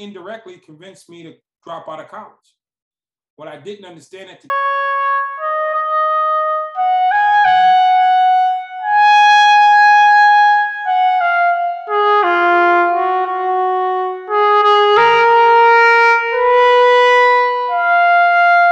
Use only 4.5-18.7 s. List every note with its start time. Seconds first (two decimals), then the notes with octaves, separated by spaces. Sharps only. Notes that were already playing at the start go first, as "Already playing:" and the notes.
Already playing: C#5
5.41 D#5
5.75 D#5
6.77 F#5
7.11 G#5
7.45 F#5
8.82 G#5
10.87 F#5
11.21 F5
11.90 G#4
12.24 F4
12.92 F#4
13.27 F#4
14.29 G#4
14.63 G#4
14.97 A#4
16.34 B4
17.71 F5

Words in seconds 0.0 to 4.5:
indirectly convinced me to drop out of college. What I didn't understand at the